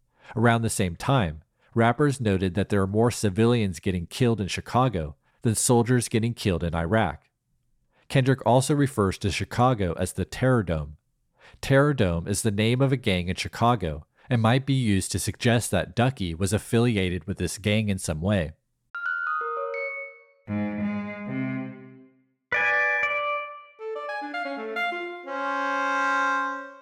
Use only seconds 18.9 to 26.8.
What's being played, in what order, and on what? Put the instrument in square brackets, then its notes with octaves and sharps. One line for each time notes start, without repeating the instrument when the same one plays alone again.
[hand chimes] F6
F#6
D#6
A#4
C#5
C#7
[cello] G#2
G#3
C3
[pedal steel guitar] B4 D5 G#5
D5
[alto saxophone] A4
D5
G#5
D4
F5
C#4
A3
F5
F4
[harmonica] C#4 C5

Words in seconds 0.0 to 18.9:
Around the same time, rappers noted that there are more civilians getting killed in Chicago than soldiers getting killed in Iraq. Kendrick also refers to Chicago as the Terror Dome. Terror Dome is the name of a gang in Chicago and might be used to suggest that Ducky was affiliated with this gang in some way.